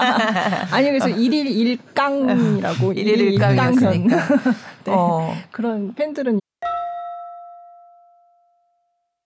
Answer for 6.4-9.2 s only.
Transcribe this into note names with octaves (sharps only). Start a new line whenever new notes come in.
F5 E6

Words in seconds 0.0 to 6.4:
아니, 그래서 일일 일깡이라고. 일일 일깡이었으니까. 네. 어. 그런 팬들은